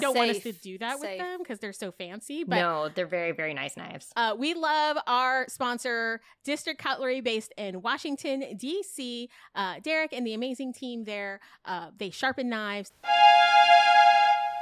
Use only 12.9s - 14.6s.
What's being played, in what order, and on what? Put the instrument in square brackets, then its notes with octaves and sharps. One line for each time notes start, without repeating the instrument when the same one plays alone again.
[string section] F5 G#5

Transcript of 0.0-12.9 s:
don't want us to do that with them because they're so fancy. But no, they're very, very nice knives. uh, we love our sponsor, District Cutlery, based in Washington, D.C. Uh, Derek and the amazing team there, uh, they sharpen knives.